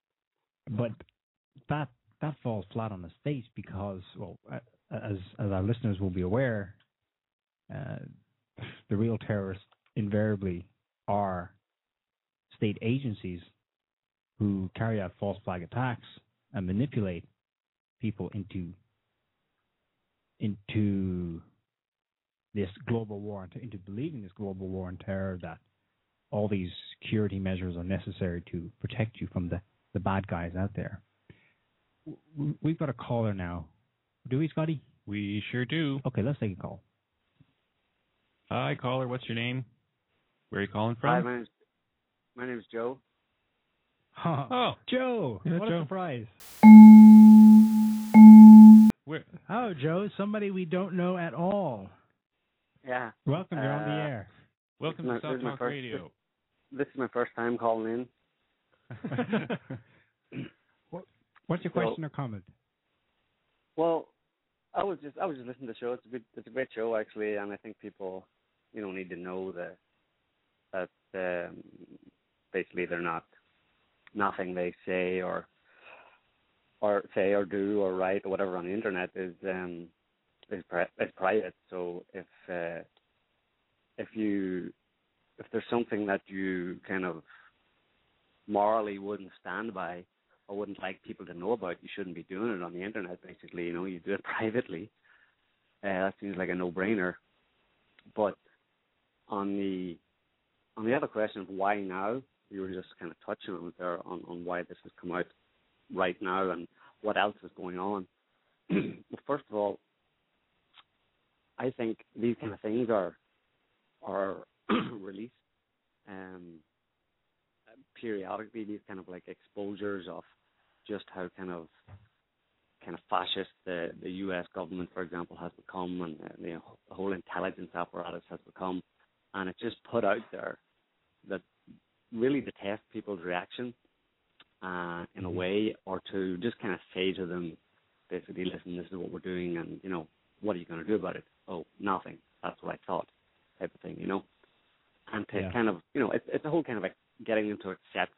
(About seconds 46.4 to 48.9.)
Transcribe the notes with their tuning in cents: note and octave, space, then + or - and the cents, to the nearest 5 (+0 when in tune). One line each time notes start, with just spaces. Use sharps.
A3 -35
A3 -30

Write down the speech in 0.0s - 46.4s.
But that that falls flat on its face because, well, as as our listeners will be aware, uh, the real terrorists invariably are state agencies who carry out false flag attacks and manipulate people into into this global war into believing this global war on terror that all these security measures are necessary to protect you from the, the bad guys out there. W- We've got a caller now. Do we, Scotty? We sure do. Okay, let's take a call. Hi, caller. What's your name? Where are you calling Hi, from? my name's, my name's Joe. oh, Joe, Yeah, what Joe. a surprise.